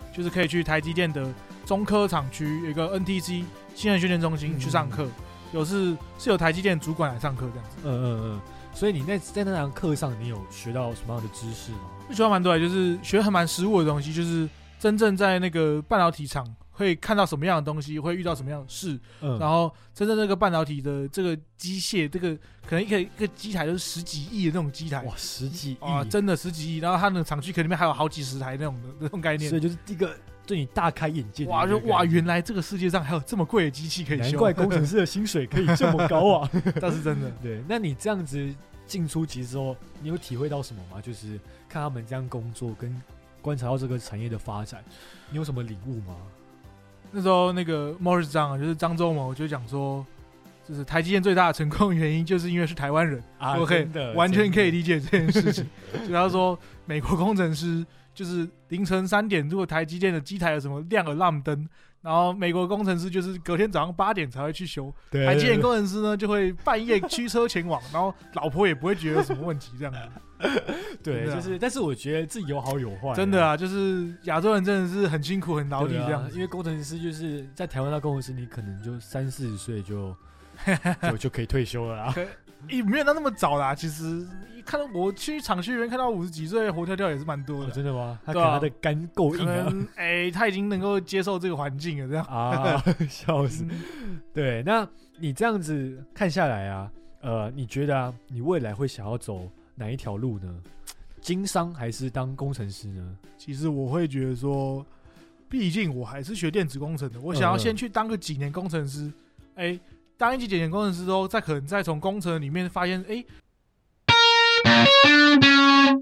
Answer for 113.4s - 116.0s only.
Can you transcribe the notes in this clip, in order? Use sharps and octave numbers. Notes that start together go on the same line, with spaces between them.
A#4
A#2
C#5
D4
C#4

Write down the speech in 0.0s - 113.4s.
就是可以去台积电的 中科厂区有一个 NTC 新人训练中心去上课，有是是有台积电主管来上课这样子。嗯嗯嗯。所以你那在那堂课上，你有学到什么样的知识吗？学到蛮多，就是学很蛮实物的东西，就是真正在那个半导体厂。会看到什么样的东西，会遇到什么样的事，嗯然后真正那个半导体的这个机械，这个可能一个一个机台都是十几亿的那种机台，哇，十几亿啊，真的十几亿，然后它的厂区可能里面还有好几十台那种的 那种概念，所以就是一个对你大开眼界。哇，就哇，原来这个世界上还有这么贵的机器可以修，难怪工程师的薪水可以这么高啊！那是真的。对，那你这样子进出其之后，你有体会到什么吗？就是看他们这样工作，跟观察到这个产业的发展，你有什么领悟吗？那时候那个 Morris 张啊，就是张忠谋就讲说。就是台积电最大的成功原因，就是因为是台湾人啊，我可以完全可以理解这件事情。就他说，美国工程师 就是凌晨三点，如果台积电的机台有什么亮 alarm 灯，然后美国工程师就是隔天早上八点才会去修。台积电工程师呢，就会半夜驱车前往，然后老婆也不会觉得有什么问题，这样子。对，就是，但是我觉得自己有好有坏。真的啊，就是亚洲人真的是很辛苦、很劳力这样。因为工程师就是在台湾当工程师，你可能就三四十岁就。就就可以退休了啦，也没有到那么早啦。其实看到我去厂区里面看到五十几岁活跳跳也是蛮多的，真的吗？他他的肝够硬啊，哎，他已经能够接受这个环境了，这样啊， 笑死。对，那你这样子看下来啊，呃，你觉得啊，你未来会想要走哪一条路呢？经商还是当工程师呢？其实我会觉得说，毕竟我还是学电子工程的，我想要先去当个几年工程师，哎。当一级检验工程师之后，再可能再从工程里面发现，哎，